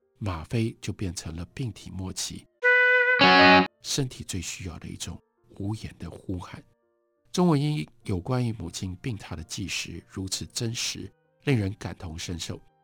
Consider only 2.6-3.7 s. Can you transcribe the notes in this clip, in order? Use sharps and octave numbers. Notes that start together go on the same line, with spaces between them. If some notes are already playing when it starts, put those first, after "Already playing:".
B4
F#3 C#4
D#5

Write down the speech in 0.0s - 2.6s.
吗啡就变成了病体末期